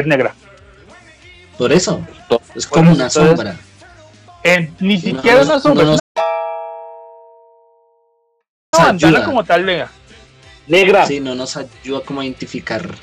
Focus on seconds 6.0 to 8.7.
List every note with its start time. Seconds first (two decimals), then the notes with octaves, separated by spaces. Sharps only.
6.16 A#4 E5 G#5 D6